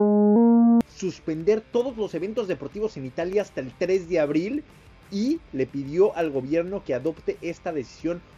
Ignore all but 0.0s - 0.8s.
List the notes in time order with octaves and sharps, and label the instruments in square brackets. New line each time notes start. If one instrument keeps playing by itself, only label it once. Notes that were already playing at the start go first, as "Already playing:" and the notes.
Already playing: [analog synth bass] G#3
A#3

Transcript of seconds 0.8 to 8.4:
suspender todos los eventos deportivos en Italia hasta el 3 de abril y le pidió al gobierno que adopte esta decisión